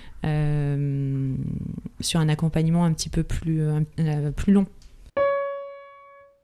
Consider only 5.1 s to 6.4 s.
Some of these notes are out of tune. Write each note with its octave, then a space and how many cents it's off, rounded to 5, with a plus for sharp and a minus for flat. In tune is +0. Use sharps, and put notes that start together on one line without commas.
C#5 +15